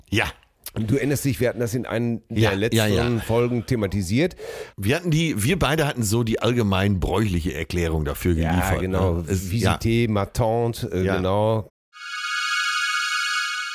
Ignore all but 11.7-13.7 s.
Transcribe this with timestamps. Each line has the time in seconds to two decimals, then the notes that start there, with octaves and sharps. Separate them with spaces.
11.92 D#6 F6 F#6 G#6 C#7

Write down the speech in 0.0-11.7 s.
Ja. Du erinnerst dich, wir hatten das in einer Ja, der letzten ja, ja. Folgen thematisiert. Wir hatten die, wir beide hatten so die allgemein bräuchliche Erklärung dafür geliefert. Ja, genau. ne? Es. Visite, ma tante, äh, genau.